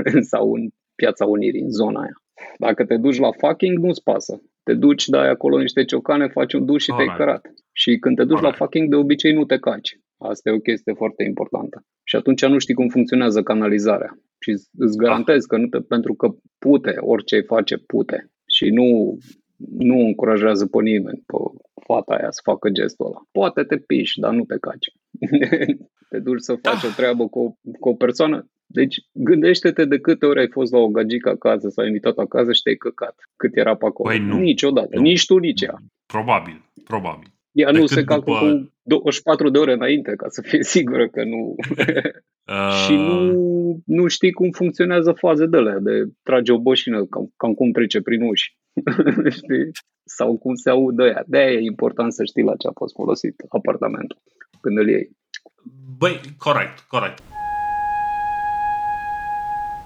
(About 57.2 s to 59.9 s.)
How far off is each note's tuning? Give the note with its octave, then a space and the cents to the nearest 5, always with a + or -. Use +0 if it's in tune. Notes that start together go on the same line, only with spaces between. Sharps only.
G#5 -5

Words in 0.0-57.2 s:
sau în Piața Unirii, în zona aia. Dacă te duci la fucking, nu-ți pasă. Te duci, dai acolo niște ciocane, faci un duș și te-ai cărat. Și când te duci Alright. la fucking, de obicei nu te caci. Asta e o chestie foarte importantă. Și atunci nu știi cum funcționează canalizarea. Și îți garantez că nu te, pentru că pute, orice îi face, pute. Și nu, nu încurajează pe nimeni, pe fata aia să facă gestul ăla. Poate te piși, dar nu te caci. te duci să faci da. o treabă cu o, cu o persoană, deci gândește-te de câte ori ai fost la o gagică acasă sau invitat acasă și te-ai căcat cât era pe acolo. Păi nu. Niciodată, nu. nici tu, nici ea. Probabil, probabil. Ea nu se cacă după... cu 24 de ore înainte ca să fie sigură că nu... uh... și nu, nu știi cum funcționează faze de alea, de trage o boșină, cam, cam cum trece prin uși. știi? Sau cum se audă ea. De-aia e important să știi la ce a fost folosit apartamentul când îl iei. Băi, corect, corect.